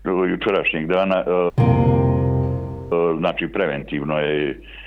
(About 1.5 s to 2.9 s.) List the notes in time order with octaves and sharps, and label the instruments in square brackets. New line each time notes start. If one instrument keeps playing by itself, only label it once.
[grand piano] C2 F2 [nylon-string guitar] C3 A#3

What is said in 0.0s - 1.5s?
jučerašnjeg dana, e,